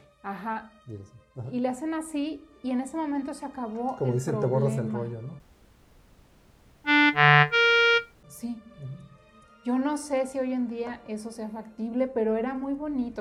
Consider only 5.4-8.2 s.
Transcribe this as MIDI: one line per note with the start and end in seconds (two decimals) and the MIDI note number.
6.86 7.09 62
7.15 7.42 50
7.52 7.97 70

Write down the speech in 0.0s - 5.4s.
Ajá. Y le hacen así, y en ese momento se acabó. Como dicen, te borras el rollo, ¿no?